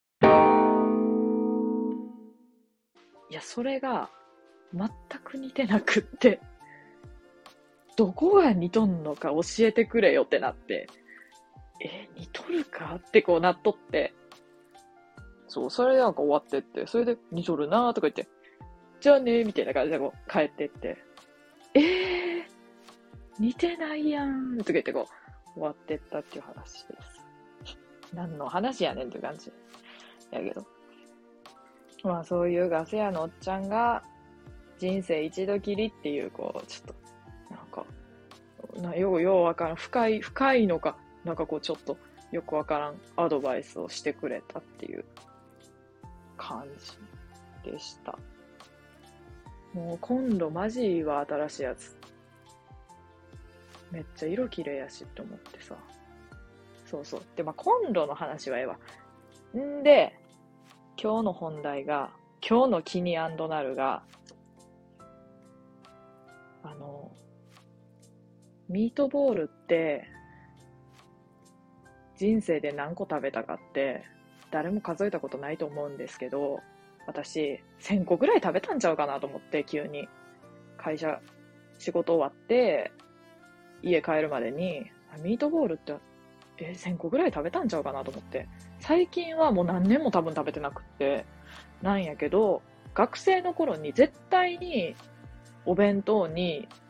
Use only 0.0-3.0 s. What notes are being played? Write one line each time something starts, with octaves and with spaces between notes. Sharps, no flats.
A3 B3 D#4 G4